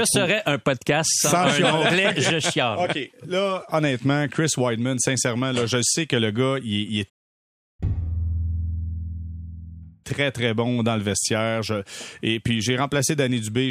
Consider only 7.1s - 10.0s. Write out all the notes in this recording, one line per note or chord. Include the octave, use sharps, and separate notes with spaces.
E2 G#2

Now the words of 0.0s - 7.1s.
Que serait un podcast sans, Sans un onglet je chiale? OK. Là, honnêtement, Chris Weidman, sincèrement, là, je sais que le gars, il est, il est